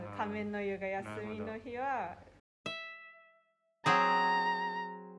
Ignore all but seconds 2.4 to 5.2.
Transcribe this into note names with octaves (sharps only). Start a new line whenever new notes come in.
E5
F#3 C4 G#4 A#5